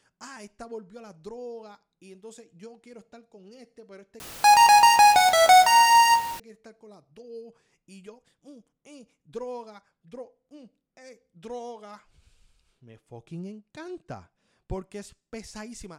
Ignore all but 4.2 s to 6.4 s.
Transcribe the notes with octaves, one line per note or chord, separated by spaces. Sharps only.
G#5
A#5
G#5
A#5
G#5
F#5
E5
F#5
A#5